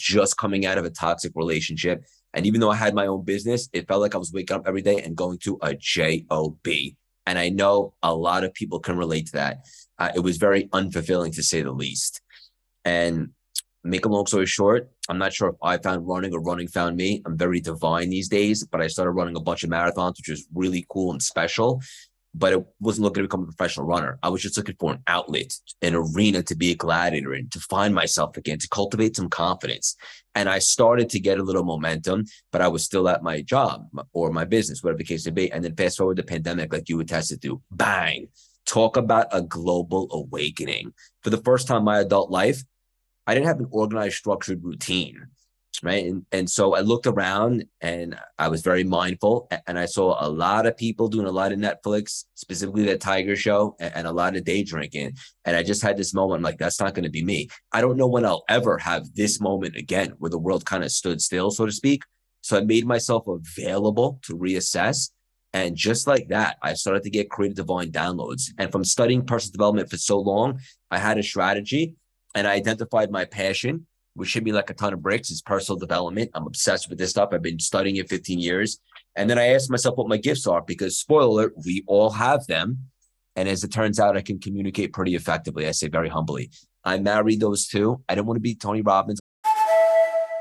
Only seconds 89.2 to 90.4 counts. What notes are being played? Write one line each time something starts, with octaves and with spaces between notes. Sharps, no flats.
A5
A5
E5